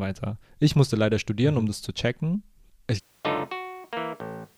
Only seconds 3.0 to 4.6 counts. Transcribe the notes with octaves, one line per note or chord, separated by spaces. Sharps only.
C#2 F#2 D3 D#4 F4 A4
F#4
E3 A#3
A1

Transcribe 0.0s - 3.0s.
weiter. Ich musste leider studieren, um das zu checken. Ich